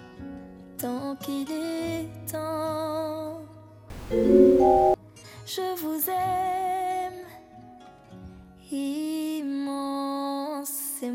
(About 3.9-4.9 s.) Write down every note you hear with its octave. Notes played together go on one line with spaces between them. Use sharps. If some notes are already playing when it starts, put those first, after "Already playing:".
A3 F4 A4 A#4 C5
C4 C#4 F#4 C5 C#5
F#4 C5 D#5 G5 G#5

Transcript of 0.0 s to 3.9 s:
tant qu'il est temps,